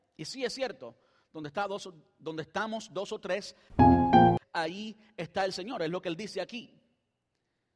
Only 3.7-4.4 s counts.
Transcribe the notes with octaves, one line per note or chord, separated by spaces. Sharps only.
F2 C3 F3 G#5
A#2 F3 G5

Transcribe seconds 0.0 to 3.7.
Y sí es cierto, donde, está dos, donde estamos dos o tres,